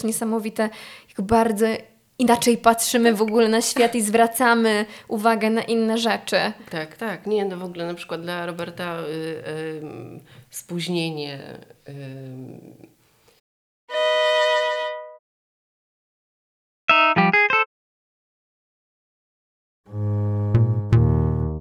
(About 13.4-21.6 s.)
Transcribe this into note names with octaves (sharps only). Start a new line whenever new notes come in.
B4 D#5
D#4 E5
F3 G3 G4
G#4
A4 C5
G#2
A#2
D#2 A#2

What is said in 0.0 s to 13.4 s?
niesamowite, jak bardzo inaczej patrzymy w ogóle na świat i zwracamy uwagę na inne rzeczy. Tak, tak. Nie, no w ogóle na przykład dla Roberta y, y, spóźnienie, y,